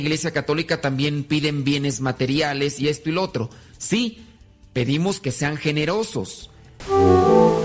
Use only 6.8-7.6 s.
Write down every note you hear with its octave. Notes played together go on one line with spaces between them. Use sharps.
F#2 G4
F#4
E3 A3 G4